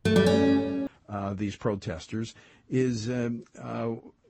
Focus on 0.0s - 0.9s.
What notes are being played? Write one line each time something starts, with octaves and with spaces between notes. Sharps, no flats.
A3
G3
C#4